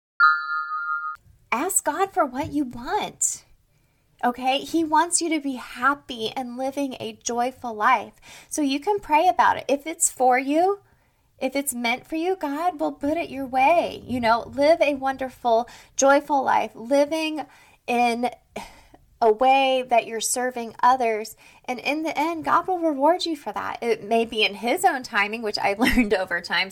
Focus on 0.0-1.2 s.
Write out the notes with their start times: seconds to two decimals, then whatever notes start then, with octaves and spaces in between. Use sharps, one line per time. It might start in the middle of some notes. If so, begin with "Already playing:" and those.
0.20 D#6 F6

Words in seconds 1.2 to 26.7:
Ask God for what you want. Okay, He wants you to be happy and living a joyful life. So you can pray about it. If it's for you, if it's meant for you, God will put it your way. You know, live a wonderful, joyful life, living in a way that you're serving others. And in the end, God will reward you for that. It may be in His own timing, which I've learned over time.